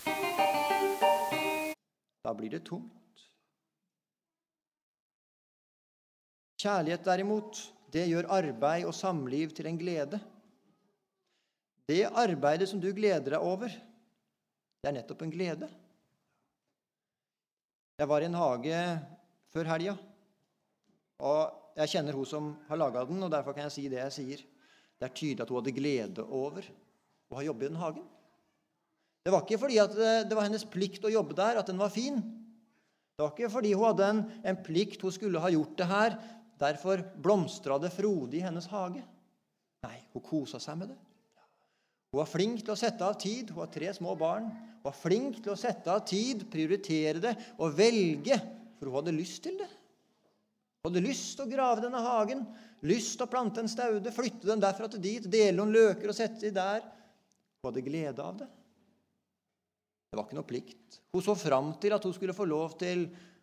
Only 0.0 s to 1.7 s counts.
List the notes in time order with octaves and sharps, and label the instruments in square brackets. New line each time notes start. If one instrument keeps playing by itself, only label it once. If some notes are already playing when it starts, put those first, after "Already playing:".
[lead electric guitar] D#4 [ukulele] G4
[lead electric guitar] F4
[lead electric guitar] D#4 [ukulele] D5 G5 A#5
[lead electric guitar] D4
[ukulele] G4
D5 G5 A#5
[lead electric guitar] D#4 [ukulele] G4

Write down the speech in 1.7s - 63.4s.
da blir det tungt. Kjærlighet, derimot, det gjør arbeid og samliv til en glede. Det arbeidet som du gleder deg over, det er nettopp en glede. Jeg var i en hage før helga, og jeg kjenner hun som har laga den, og derfor kan jeg si det jeg sier. Det er tydelig at hun hadde glede over å ha jobbet i den hagen. Det var ikke fordi det var hennes plikt å jobbe der, at den var fin. Det var ikke fordi hun hadde en, en plikt hun skulle ha gjort det her. Derfor blomstra det frodig i hennes hage. Nei, hun kosa seg med det. Hun var flink til å sette av tid. Hun har tre små barn. Hun var flink til å sette av tid, prioritere det og velge, for hun hadde lyst til det. Hun hadde lyst til å grave denne hagen, lyst til å plante en staude, flytte den derfra til dit, dele noen løker og sette de der. Hun hadde glede av det. Det var ikke noe plikt. Hun så fram til at hun skulle få lov til